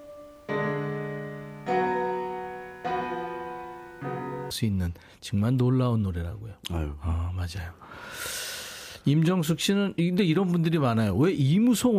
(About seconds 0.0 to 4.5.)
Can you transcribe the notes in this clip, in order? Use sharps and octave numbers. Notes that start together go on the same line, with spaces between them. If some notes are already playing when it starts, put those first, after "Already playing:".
Already playing: D4
D3 G#3 D4
F#3 B3 F#4
F3 B3 F#4 B4
C#3 F#3 B3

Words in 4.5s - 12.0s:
수 있는 정말 놀라운 노래라고요. 아유. 아, 맞아요. 임정숙 씨는 근데 이런 분들이 많아요. 왜 이무송